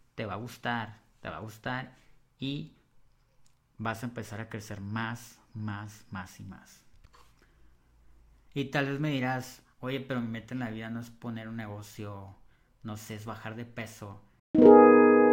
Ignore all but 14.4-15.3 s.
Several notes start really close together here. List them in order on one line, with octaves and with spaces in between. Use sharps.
D#4 B3 A#4 G#4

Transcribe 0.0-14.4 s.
te va a gustar, te va a gustar y vas a empezar a crecer más, más, más y más. Y tal vez me dirás, oye, pero mi meta en la vida no es poner un negocio, no sé, es bajar de peso